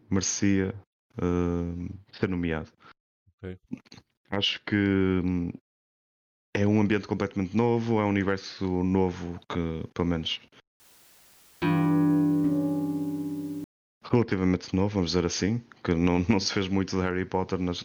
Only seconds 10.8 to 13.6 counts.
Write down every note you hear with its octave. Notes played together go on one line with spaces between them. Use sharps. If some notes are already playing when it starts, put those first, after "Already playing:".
G2 E3 F4
C#4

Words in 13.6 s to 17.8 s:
relativamente novo, vamos dizer assim, que não, não se fez muito de Harry Potter nas,